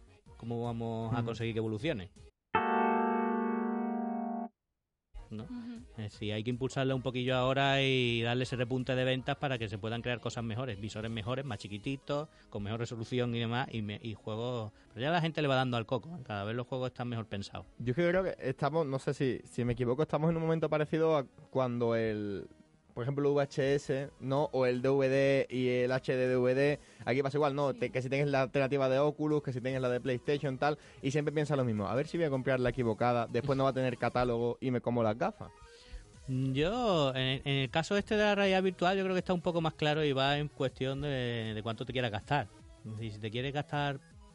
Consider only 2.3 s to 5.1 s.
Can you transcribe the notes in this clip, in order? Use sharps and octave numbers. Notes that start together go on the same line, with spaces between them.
G#3 A#3 F#4 G4 A4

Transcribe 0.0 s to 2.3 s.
¿cómo vamos a conseguir que evolucione?